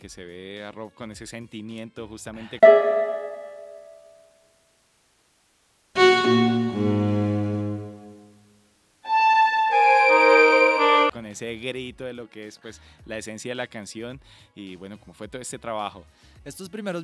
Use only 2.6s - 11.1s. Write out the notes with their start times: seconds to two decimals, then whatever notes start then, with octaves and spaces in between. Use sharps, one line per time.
2.63 G#4 D5 E5
5.97 F#4
6.28 A#2
6.72 G#2
9.06 A5
9.72 A#4 C5 G#5 D7
10.10 D#4
10.78 D4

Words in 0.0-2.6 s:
que se ve a Rob con ese sentimiento, justamente